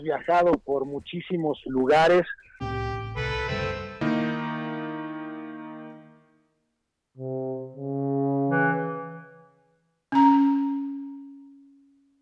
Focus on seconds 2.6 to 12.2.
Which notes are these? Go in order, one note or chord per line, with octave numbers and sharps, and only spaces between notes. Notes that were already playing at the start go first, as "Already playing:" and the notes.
C2 A2 C4 G4
A1
C2 A4 B4 B5
F#1 C2 G3 A3 C4 E6
D#3 A#3 D#4 E4
C3
C#3
E3
C#4 A#5